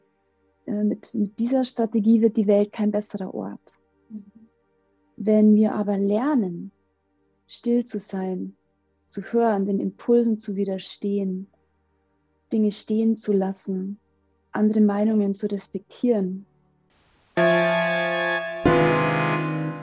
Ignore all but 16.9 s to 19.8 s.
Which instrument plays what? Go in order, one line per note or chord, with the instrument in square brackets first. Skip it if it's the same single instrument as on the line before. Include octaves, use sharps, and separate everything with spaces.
[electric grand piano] F3 [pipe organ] C#5 G#5 A5 [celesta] E5
[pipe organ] C3 G#3 [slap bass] D#3 C4 D4 [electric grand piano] F4 B4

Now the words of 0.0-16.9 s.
Äh, mit, mit dieser Strategie wird die Welt kein besserer Ort. Wenn wir aber lernen, still zu sein, zu hören, den Impulsen zu widerstehen, Dinge stehen zu lassen, andere Meinungen zu respektieren.